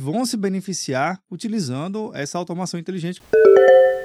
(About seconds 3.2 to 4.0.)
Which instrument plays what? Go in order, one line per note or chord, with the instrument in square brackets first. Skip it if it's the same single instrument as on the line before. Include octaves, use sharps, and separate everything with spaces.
[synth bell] A4
G4
C5
C5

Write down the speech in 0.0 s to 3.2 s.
vão se beneficiar utilizando essa automação inteligente